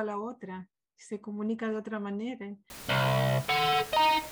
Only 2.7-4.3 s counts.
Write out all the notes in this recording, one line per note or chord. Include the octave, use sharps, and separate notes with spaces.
C2
A4 F#5
D#5 A#5